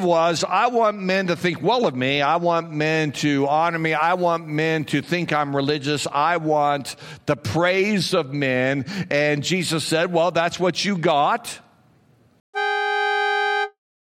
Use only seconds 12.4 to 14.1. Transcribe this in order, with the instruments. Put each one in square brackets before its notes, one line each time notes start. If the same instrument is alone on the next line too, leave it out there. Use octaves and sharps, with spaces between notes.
[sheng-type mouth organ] G#4 G5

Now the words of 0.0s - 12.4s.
was, I want men to think well of me. I want men to honor me. I want men to think I'm religious. I want the praise of men. And Jesus said, well, that's what you got.